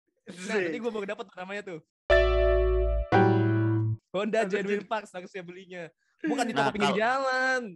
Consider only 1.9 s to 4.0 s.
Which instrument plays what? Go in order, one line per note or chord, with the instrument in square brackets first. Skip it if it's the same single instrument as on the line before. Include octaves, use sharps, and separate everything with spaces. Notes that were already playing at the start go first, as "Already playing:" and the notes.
[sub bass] A1 [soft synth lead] F#4 [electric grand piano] D5 E5 A6
[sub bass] A2 [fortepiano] F#3 G3 G5 [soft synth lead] E4